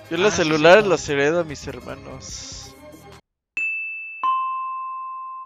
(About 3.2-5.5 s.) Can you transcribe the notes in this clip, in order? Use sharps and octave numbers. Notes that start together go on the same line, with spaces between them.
E7
C6